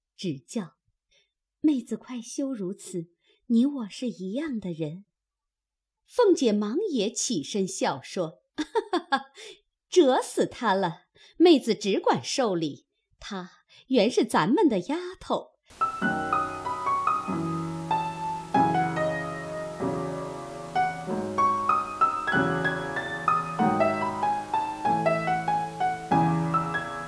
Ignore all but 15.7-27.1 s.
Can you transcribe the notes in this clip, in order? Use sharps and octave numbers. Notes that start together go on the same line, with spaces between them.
E6
F#2 D#3 F#3 F#6
D#6
B5
C#6
D#6
F#2 E3
A5
F#2 C#3 E3 G#5
F#5
D#5
E2 C#3 F#3
F#5
G#2 F#3
C#6
D#6
E6
G#6
E2 C#3 F#3 F#6
G#6
A6
D#6
G#2 D#3 F#3 F#5
E5
B5
G#5
A5
A2 E3 G#5
E5
F#5
G#5
F#5
E2 C#3 E3 G#5
E6
G#6